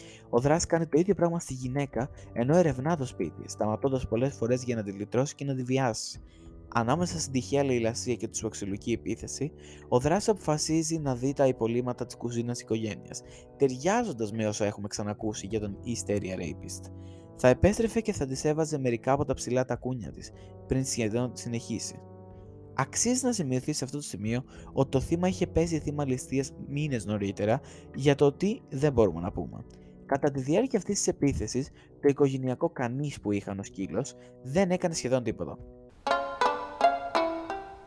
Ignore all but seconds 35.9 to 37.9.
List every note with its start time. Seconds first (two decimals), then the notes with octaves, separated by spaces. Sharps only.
36.07 C#4 F4
36.41 D4 B4
36.81 C#4 F5
37.15 E4 F#4
37.50 G4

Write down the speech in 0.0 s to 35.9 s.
Ο δράστη κάνει το ίδιο πράγμα στη γυναίκα ενώ ερευνά το σπίτι, σταματώντας πολλές φορές για να τη λυτρώσει και να τη βιάσει. Ανάμεσα στην τυχαία λαιλασία και τη σουαξιλουκή επίθεση, ο δράστη αποφασίζει να δει τα υπολείμματα της κουζίνας οικογένειας, ταιριάζοντας με όσα έχουμε ξανακούσει για τον East Area Rapist. Θα επέστρεφε και θα της έβαζε μερικά από τα ψηλά τακούνια της, πριν σχεδόν συνεχίσει. Αξίζει να σημειωθεί σε αυτό το σημείο ότι το θύμα είχε πέσει θύμα ληστείας μήνες νωρίτερα για το τι δεν μπορούμε να πούμε. Κατά τη διάρκεια αυτής της επίθεσης, το οικογενειακό κανείς που είχαν ο σκύλο δεν έκανε σχεδόν τίποτα.